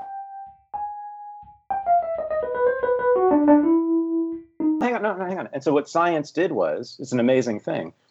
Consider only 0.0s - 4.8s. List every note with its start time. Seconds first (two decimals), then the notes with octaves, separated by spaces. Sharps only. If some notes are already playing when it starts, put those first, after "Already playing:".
Already playing: G5
0.74 G#5
1.70 G5
1.86 F5
2.03 E5
2.18 D#5
2.30 D#5
2.43 B4
2.55 B4
2.67 C5
2.83 B4
2.99 B4
3.16 F#4
3.31 D4
3.47 D4
3.63 E4
4.60 D#4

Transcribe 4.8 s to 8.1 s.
Hang on, no, no, hang on. And so what science did was it's an amazing thing.